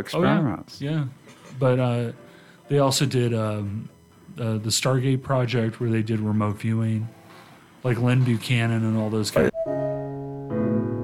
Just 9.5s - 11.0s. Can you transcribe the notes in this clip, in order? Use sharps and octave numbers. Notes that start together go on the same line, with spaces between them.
E5
C#3 D#5
A2 B4
B2
A2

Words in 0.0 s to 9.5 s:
experiments. Oh, yeah, yeah. But uh, they also did um, uh, the Stargate project where they did remote viewing, like Lyn Buchanan and all those But guys.